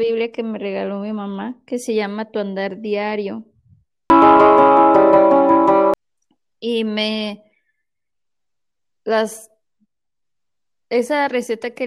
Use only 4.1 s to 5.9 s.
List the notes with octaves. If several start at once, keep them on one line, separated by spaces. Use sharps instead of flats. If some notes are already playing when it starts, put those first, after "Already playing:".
Already playing: C#4 E4 E5
G#3
G#3
C#4
E4
G3
G3
C#4
E4
G3